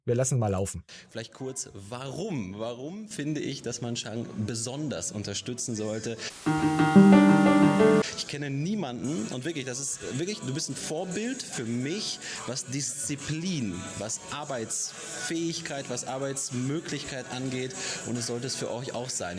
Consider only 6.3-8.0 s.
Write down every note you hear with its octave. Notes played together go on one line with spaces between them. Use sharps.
D#3
D#3
D#3
D#3 G3
D4
D#3
D4
D#3
A3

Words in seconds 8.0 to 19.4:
Ich kenne niemanden und wirklich, das ist wirklich, du bist ein Vorbild für mich, was Disziplin, was Arbeitsfähigkeit, was Arbeitsmöglichkeit angeht und es sollte es für euch auch sein.